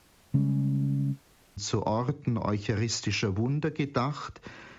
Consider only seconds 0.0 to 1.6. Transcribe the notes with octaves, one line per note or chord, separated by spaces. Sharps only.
C#3 G3 G#3 C#4